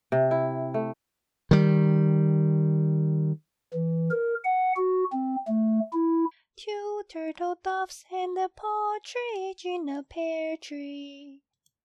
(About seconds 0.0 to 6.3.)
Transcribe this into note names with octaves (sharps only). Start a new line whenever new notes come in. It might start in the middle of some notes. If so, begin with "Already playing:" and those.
C3
E4
A3
D#3 G3
E3
A#4
F#5
F#4
C4
A3
E4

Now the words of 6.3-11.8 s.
two turtle doves and a partridge in a pear tree。